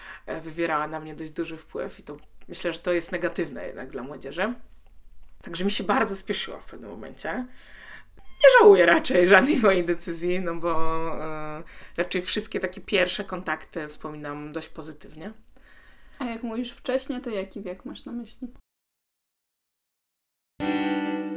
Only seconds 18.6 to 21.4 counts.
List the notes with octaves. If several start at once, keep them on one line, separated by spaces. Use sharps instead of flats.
G3 D4 D#4 F#4 B4